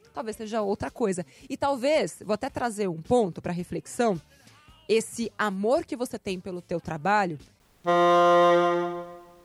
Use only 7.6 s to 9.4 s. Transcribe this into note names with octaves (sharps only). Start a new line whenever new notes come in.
F3